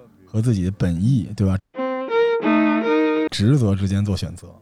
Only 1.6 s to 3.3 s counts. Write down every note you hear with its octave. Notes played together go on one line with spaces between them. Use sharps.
C4
A#4
A3 D#4
D#4 A#4